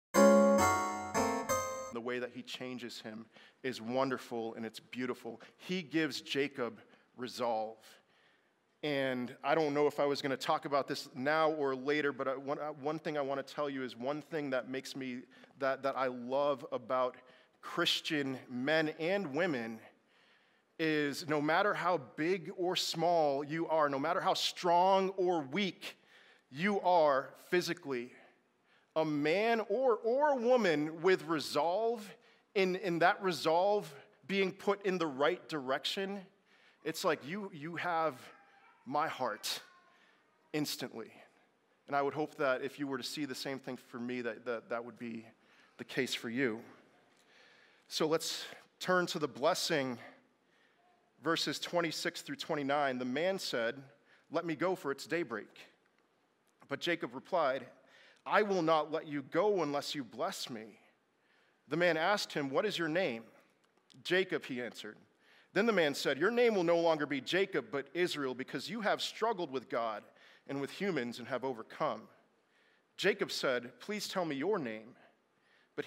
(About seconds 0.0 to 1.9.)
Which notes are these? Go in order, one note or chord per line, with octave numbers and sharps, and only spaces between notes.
G#3 C#4 F4 B4 C5
D#4 F#4 A4 E5 F5
A3 A#3 C4
C5 D#5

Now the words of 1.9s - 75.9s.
the way that he changes him, is wonderful and it's beautiful. He gives Jacob resolve. And I don't know if I was going to talk about this now or later, but one, uh, one thing I want to tell you is one thing that makes me, that, that I love about Christian men and women is no matter how big or small you are, no matter how strong or weak you are physically, a man or, or a woman with resolve, in, in that resolve being put in the right direction, it's like you, you have my heart instantly. And I would hope that if you were to see the same thing for me, that, that that would be the case for you. So let's turn to the blessing, verses 26 through 29. The man said, Let me go, for it's daybreak. But Jacob replied, I will not let you go unless you bless me. The man asked him, What is your name? Jacob, he answered. Then the man said, Your name will no longer be Jacob, but Israel, because you have struggled with God and with humans and have overcome. Jacob said, Please tell me your name. But